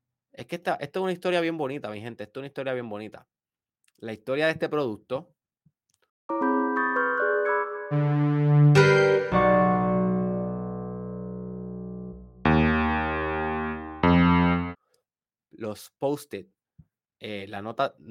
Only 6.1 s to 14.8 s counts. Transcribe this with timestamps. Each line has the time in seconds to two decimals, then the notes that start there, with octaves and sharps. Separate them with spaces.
6.29 E4 C#5 A#5 D6
6.41 C4 G#4 B5 G6
6.76 B5 C#6 D#6 G6 A6
6.96 B4 C6 C#6 F6 G6
7.18 G#4 D5 F#6
7.45 B5 C6 D6 E6 G#6 C#7
7.91 D3
8.75 G3 A#4 B4 G6 C7
9.32 B1 F#4 D5 F#5 C#6 C7
12.45 D#2
14.03 F2